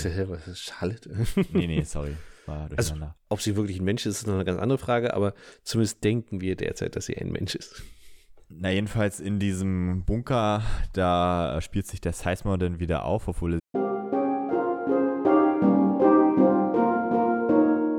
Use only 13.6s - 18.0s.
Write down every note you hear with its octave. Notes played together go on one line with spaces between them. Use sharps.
G#3 C4 G4 A#4 F5
C#4 G#4 C#5 G5
F4 A#4 F5
C#4 G#4 C5
D#4 G4 C#5 F5
G3 A#3 C#4
D#4 G4 C5
G3 C4 F4
A#3 F4 A#4
A#3 F4 A#4
A#3 D#4 A#4 C#5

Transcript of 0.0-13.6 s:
dachte, was ist Charlotte? nee, nee, sorry. War also, ob sie wirklich ein Mensch ist, ist noch eine ganz andere Frage, aber zumindest denken wir derzeit, dass sie ein Mensch ist. Na, jedenfalls in diesem Bunker, da spielt sich der Sizemore dann wieder auf, obwohl er